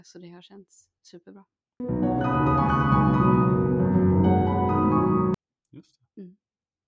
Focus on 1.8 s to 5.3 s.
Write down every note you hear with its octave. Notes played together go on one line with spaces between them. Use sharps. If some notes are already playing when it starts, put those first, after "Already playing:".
Already playing: B3
B1
F#3 C#5 F#5
C#3 F#6
B5 D#6
D#2
C#3 B5 D#6
C#2 G#5 C#6
C#6 F#6
C#2 B5 D#6
B1 G#5 C#6
B2
B5 D#6
F#3
B3
F#1
B3
F#2
F#2
G#1
G#3 C#5 F#5
B2
F#5 B5
B2
D#3 B5 D#6
G#2
G#5 C#6
F#3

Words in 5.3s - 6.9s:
Just det. Mm.